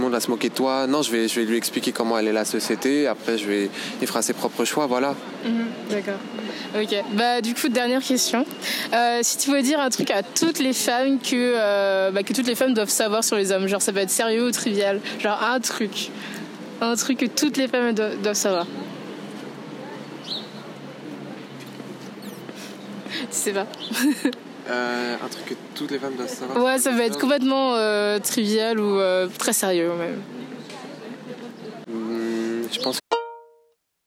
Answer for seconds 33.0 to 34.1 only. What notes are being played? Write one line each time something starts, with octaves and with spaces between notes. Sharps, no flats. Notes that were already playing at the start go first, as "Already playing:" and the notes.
A#4 D#5 A#5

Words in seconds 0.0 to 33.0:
monde va se moquer de toi. Non, je vais, je vais lui expliquer comment elle est la société. Après, je vais, il fera ses propres choix, voilà. Mhm, D'accord. Ok. Bah du coup dernière question. Euh, si tu veux dire un truc à toutes les femmes que euh, bah, que toutes les femmes doivent savoir sur les hommes, genre ça peut être sérieux ou trivial, genre un truc, un truc que toutes les femmes doivent, doivent savoir. Tu sais pas. Euh, un truc que toutes les femmes doivent savoir. Ouais, ça va être complètement trivial ou très sérieux même. Hmm, je pense